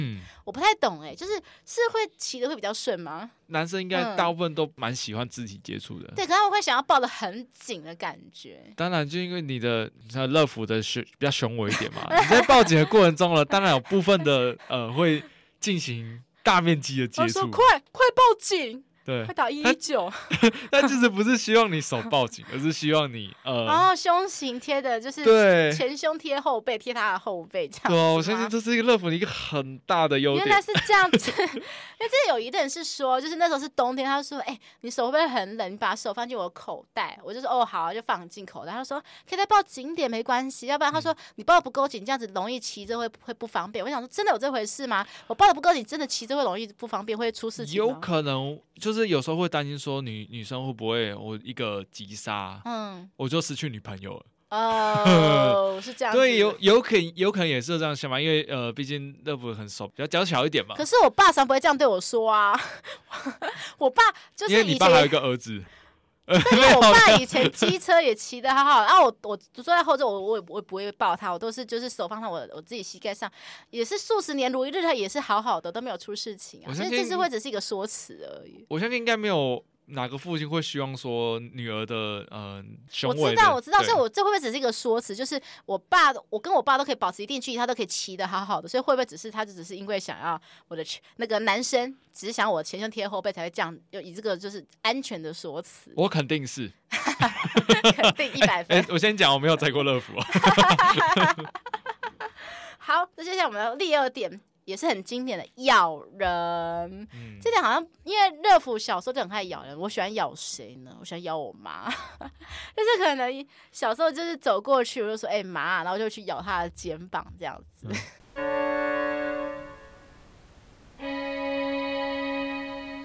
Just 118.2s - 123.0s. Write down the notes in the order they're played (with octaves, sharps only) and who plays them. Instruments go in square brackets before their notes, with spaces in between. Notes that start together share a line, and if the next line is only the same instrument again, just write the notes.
[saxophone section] D3 D4 C#5
[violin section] C#4 D#5 B5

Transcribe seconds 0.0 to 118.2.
嗯，我不太懂哎、欸，就是是会骑的会比较顺吗？男生应该大部分都蛮喜欢肢体接触的。嗯、对，可能我会想要抱得很紧的感觉。当然，就因为你的乐福的雄比较雄伟一点嘛。你在抱紧的过程中了，当然有部分的呃会进行大面积的接触。快快抱紧。对，会打一一九，但其实不是希望你手抱紧，而是希望你呃， 然后胸型贴的就是对前胸贴后背，贴他的后背这样子。对，我相信这是一个乐福的一个很大的优点。原来是这样子， 因为这有一个人是说，就是那时候是冬天，他说：“哎、欸，你手会不会很冷？你把手放进我的口袋。”我就说：“哦，好、啊，就放进口袋。”他说：“可以再抱紧一点，没关系。要不然他说、嗯、你抱的不够紧，这样子容易骑着会会不方便。”我想说，真的有这回事吗？我抱的不够紧，真的骑着会容易不方便，会出事情？有可能，就是有时候会担心。说女女生会不会我一个急刹，嗯，我就失去女朋友了？哦， 是这样。对，有有可能有可能也是这样想吧，因为呃，毕竟乐福很熟，比较娇小一点嘛。可是我爸常不会这样对我说啊，我爸就是因为你爸还有一个儿子。因为 我爸以前机车也骑得好好，然后我我坐在后座，我我也我也不会抱他，我都是就是手放在我我自己膝盖上，也是数十年如一日，他也是好好的，都没有出事情啊。所以这次会只是一个说辞而已。我相信应该没有。哪个父亲会希望说女儿的呃雄伟？我知道，我知道，所以我这会不会只是一个说辞？就是我爸，我跟我爸都可以保持一定距离，他都可以骑的好好的，所以会不会只是他就只是因为想要我的那个男生，只是想我前胸贴后背才会这样，就以这个就是安全的说辞？我肯定是，肯定一百分。哎、欸，我先讲，我没有载过乐福。好，那接下来我们的第二点。也是很经典的咬人，嗯、这点好像因为乐福小时候就很爱咬人。我喜欢咬谁呢？我喜欢咬我妈，就是可能小时候就是走过去，我就说：“哎、欸、妈！”然后就去咬她的肩膀这样子。